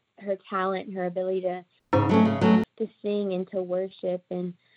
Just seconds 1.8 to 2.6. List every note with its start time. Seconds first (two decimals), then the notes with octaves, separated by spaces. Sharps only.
1.93 G#2 C#3
2.09 F#3 A3 C#4
2.25 C#3
2.41 F#3 A3 C#4